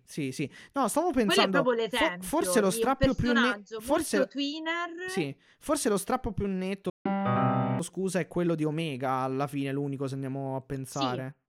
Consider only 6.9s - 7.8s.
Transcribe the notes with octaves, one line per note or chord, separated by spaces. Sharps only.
G3
B2
C3